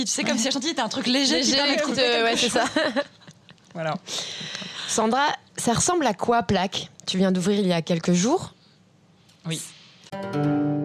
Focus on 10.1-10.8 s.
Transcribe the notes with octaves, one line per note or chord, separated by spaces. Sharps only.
G3
A#2
D3
D#3